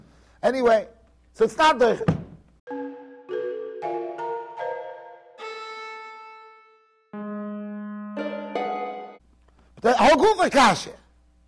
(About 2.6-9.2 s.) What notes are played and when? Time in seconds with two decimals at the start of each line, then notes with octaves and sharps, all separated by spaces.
2.67 C#4 B4
3.29 F#4 A4 B4
3.82 F4 A#4 D5 E5 F5 G#5
4.18 A#4 A#5
4.57 B4 C5 D#5 F5 A5 A#5
5.38 A4
7.13 G#3
8.17 D4 A#4 D5
8.55 G#4 B4 F#5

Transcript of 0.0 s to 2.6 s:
Anyway, so it's not the